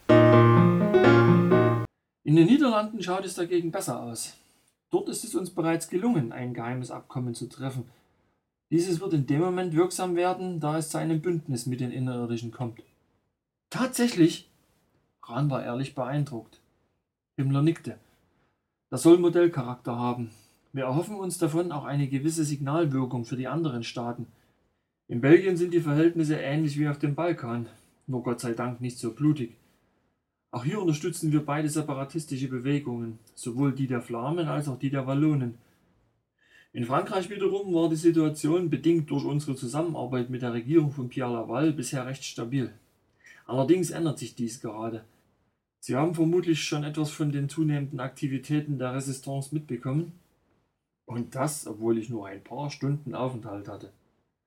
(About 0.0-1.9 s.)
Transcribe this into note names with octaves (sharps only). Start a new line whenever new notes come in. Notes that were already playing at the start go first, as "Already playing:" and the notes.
A#2 D#4
A#2
F3
G#3
F#4
A#2 C#4 F4
F3
A#2 D#4 F#4